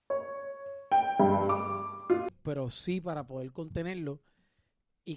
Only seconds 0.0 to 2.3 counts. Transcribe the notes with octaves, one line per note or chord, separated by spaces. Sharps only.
C#5
G5
G2
D6
F4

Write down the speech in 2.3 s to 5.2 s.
pero sí para poder contenerlo y